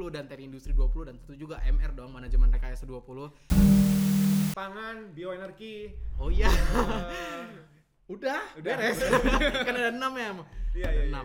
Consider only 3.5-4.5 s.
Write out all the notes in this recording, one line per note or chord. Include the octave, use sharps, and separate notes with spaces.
D#3 G3